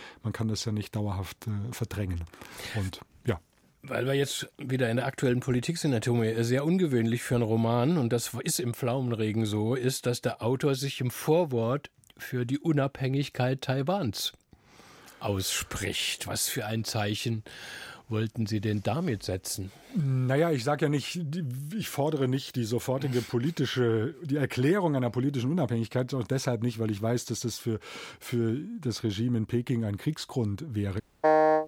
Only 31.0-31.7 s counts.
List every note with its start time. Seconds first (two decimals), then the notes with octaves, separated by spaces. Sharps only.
31.24 D#3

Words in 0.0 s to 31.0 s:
man kann das ja nicht dauerhaft äh, verdrängen und. Weil wir jetzt wieder in der aktuellen Politik sind, Herr Tome, sehr ungewöhnlich für einen Roman, und das ist im Pflaumenregen so, ist, dass der Autor sich im Vorwort für die Unabhängigkeit Taiwans ausspricht. Was für ein Zeichen wollten Sie denn damit setzen? Naja, ich sage ja nicht, ich fordere nicht die sofortige politische, die Erklärung einer politischen Unabhängigkeit, auch deshalb nicht, weil ich weiß, dass das für, für das Regime in Peking ein Kriegsgrund wäre.